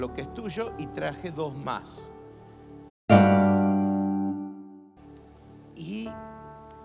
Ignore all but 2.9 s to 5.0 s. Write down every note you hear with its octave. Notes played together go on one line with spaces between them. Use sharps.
G2 F3 F#4 D5 F5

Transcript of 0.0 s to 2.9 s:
lo que es tuyo y traje dos más.